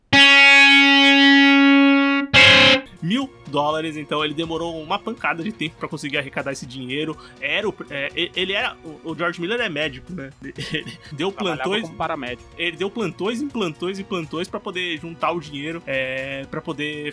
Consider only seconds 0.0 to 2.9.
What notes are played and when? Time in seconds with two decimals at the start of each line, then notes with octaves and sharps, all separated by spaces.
0.13 C#4
2.34 C#4 C5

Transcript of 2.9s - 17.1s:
mil dólares, então ele demorou uma pancada de tempo pra conseguir arrecadar esse dinheiro. Era o, é, ele era. O George Miller é médico, né? Ele deu plantões como paramédico. ele deu plantões em plantões e plantões pra poder juntar o dinheiro é, para poder